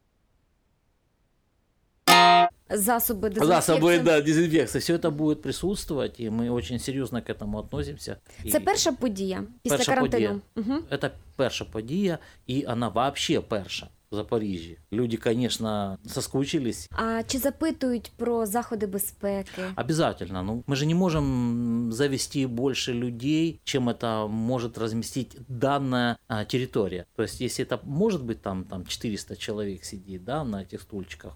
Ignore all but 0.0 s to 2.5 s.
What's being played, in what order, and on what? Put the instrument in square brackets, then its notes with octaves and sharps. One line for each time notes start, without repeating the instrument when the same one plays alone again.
[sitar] F3 [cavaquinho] F4 G#4 A#5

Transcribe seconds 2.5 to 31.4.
Засоби за дезінфекції? собой, да, дезинфекция. Все это будет присутствовать, и мы очень серьезно к этому относимся. Це И перша подія після перша карантину. подія. Угу. Это перша подія, і вона вообще перша в Запоріжжі. Люди, конечно, соскучились. А чи запитують про заходи безпеки? Обязательно. Ну, мы же не можем завести больше людей, чем это может разместить данная а, территория. То есть, если это может быть там, там 400 человек сидит, да, на этих стульчиках